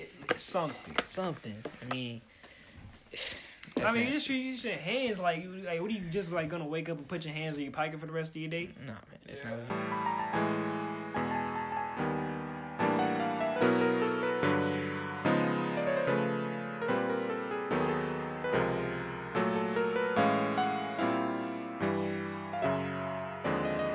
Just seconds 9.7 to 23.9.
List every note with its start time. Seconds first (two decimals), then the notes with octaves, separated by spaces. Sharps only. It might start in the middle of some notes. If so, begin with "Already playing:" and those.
Already playing: A2 E3 G3 A5
9.92 B5
10.06 A#5
10.19 A5
10.33 A2 E3 G#3 G#5
11.14 E2 B2 G#3 G#5
11.31 A5
11.35 G#5
11.56 A5
11.72 A5
11.77 G#5
11.97 D#2 D#3 G3 B3
12.79 A2 E3 G3 A#3 D4 A5
12.99 F#5
13.20 F5
13.41 E5
13.56 B4
13.60 B2 F#3 B3 E4 A#4
13.81 A#4
14.02 A4
14.23 B4
14.43 G2 D3 F#3 B4
15.25 C#3 F3 G#3 B3 D#4
15.77 D5
15.87 C#5
15.97 C5
16.07 C#3 F3 A3 B4
16.82 A#4
16.88 A#2 G3 C4 B4
17.10 A#4
17.30 A4
17.51 G#4
17.71 D#2 D#3 F#3 B3 D#4 A4
17.80 G#4
17.89 A4
18.44 B4
18.53 C#2 C3 F3 G#3 A#4
19.35 A#2 F#3 A3 A4
19.55 A4
19.76 A#4
19.96 B4
20.16 A2 E3 G#3 C#4 F5
20.58 F#5
20.98 A#2 G3 C4 E4 F5
21.80 G2 E3 G3
22.53 F5
22.62 F#2 C#3 F#3 E5
23.44 D#2 D3 F3 G#3 C4 D5
23.65 D#5
23.79 D#5